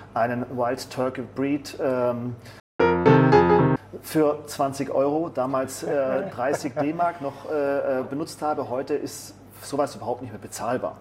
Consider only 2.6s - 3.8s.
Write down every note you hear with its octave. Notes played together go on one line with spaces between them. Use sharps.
F2 A#4
C3 D#3 A4
F2 G#4
G#4
C3 D#3